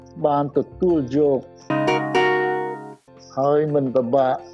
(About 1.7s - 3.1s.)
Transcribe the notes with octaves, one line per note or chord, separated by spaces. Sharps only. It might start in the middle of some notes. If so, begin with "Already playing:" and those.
Already playing: C#3 G#3 D#4
F#4 A#4
F#4 A#4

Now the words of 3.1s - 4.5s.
ហើយមិនពិបាក